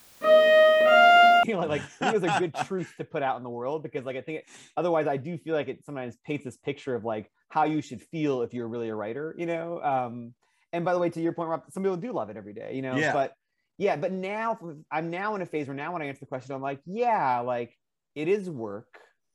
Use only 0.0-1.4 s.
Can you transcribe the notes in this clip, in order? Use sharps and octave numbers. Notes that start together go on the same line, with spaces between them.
D#5
F5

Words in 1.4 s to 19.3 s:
You know like it was a good truth to put out in the world because like i think it, otherwise i do feel like it sometimes paints this picture of like how you should feel if you're really a writer you know? Um and by the way to your point Rob, some people do love it every day you know? Yeah. but yeah but now i'm now in a phase where now when i answer the question i'm like yeah like it is work